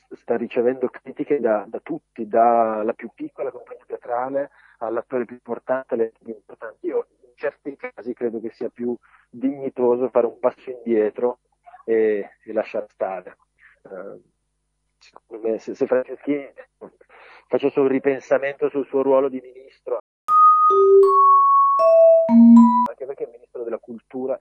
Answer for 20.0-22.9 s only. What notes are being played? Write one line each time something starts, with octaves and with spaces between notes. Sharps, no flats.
D#6
G4
C#6
E5
A#3
B5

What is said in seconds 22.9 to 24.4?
anche perché è ministro della cultura